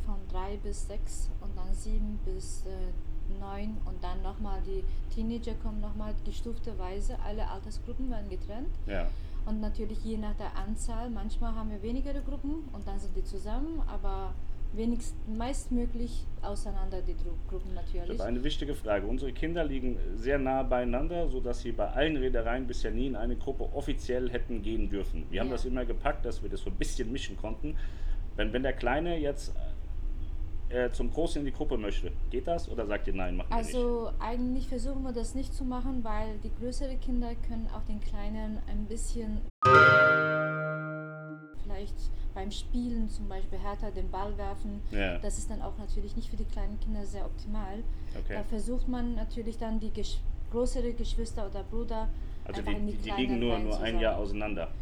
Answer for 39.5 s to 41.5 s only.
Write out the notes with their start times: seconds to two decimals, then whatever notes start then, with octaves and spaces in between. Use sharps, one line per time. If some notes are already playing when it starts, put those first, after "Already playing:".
39.62 C3 D#6
39.73 D#3 F6